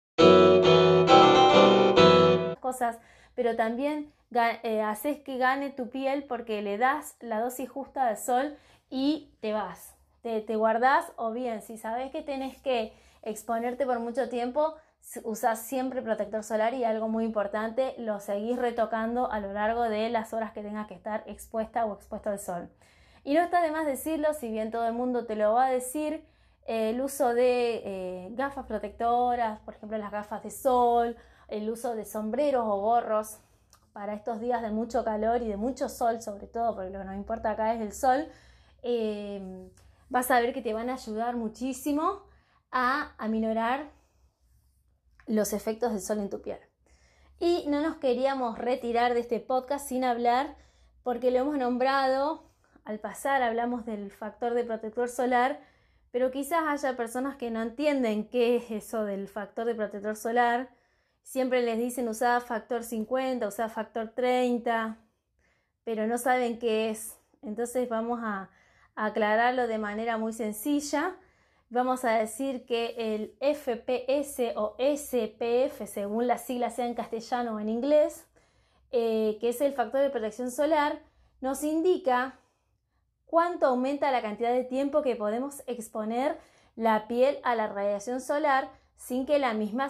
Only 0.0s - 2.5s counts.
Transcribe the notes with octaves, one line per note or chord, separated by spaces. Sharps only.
F#2 E3 B3 E4
F#2 E3 B3
C2 B2 G3 C4 E4
D4
C4
C2 B2 G3 C4 D4
F#2 E3 B3 E4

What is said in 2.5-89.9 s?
cosas, pero también eh, haces que gane tu piel porque le das la dosis justa de sol y te vas, te, te guardas o bien si sabes que tenés que exponerte por mucho tiempo, usas siempre protector solar y algo muy importante, lo seguís retocando a lo largo de las horas que tengas que estar expuesta o expuesto al sol. Y no está de más decirlo, si bien todo el mundo te lo va a decir, eh, el uso de eh, gafas protectoras, por ejemplo las gafas de sol, el uso de sombreros o gorros para estos días de mucho calor y de mucho sol sobre todo, porque lo que nos importa acá es el sol, eh, vas a ver que te van a ayudar muchísimo a aminorar los efectos del sol en tu piel. Y no nos queríamos retirar de este podcast sin hablar, porque lo hemos nombrado al pasar hablamos del factor de protector solar, pero quizás haya personas que no entienden qué es eso del factor de protector solar. Siempre les dicen usar factor 50, usar factor 30, pero no saben qué es. Entonces vamos a, aclararlo de manera muy sencilla. Vamos a decir que el FPS o SPF, según las siglas sea en castellano o en inglés, eh, que es el factor de protección solar, nos indica cuánto aumenta la cantidad de tiempo que podemos exponer la piel a la radiación solar sin que la misma